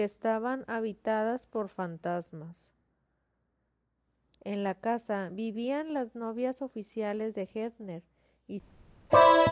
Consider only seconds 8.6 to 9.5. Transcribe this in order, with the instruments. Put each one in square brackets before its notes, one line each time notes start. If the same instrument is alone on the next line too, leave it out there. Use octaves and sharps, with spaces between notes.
[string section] E4 [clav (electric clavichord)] C5 D5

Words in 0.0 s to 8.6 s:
estaban habitadas por fantasmas. En la casa vivían las novias oficiales de Hefner y